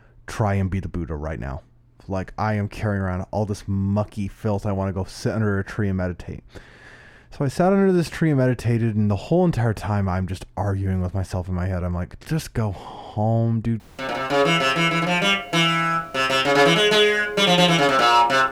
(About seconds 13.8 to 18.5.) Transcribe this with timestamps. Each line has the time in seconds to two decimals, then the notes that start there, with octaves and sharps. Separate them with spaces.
13.99 C3
14.09 A#2
14.15 C3
14.30 C#3
14.45 E3
14.60 C3
14.76 E3
14.91 E3
15.02 E3
15.07 F3
15.22 G3
15.53 E3
16.14 C3
16.30 C3
16.45 C#3
16.55 C#3
16.65 E3
16.76 G#3
16.91 G#3
17.37 G3
17.47 F3
17.58 F3
17.68 E3
17.78 C#3
17.89 C3
17.99 A#2
18.30 C3